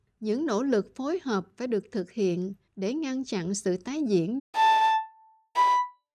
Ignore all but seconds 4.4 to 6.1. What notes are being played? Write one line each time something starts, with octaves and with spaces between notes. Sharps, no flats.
A5
B5